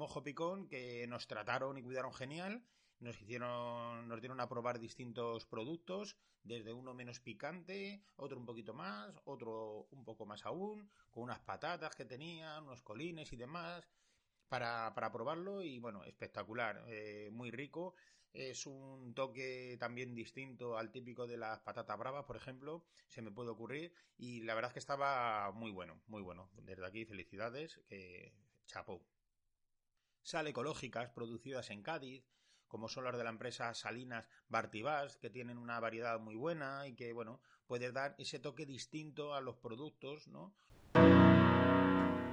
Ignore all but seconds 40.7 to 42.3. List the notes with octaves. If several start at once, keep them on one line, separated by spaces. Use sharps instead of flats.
F#2 B2 E3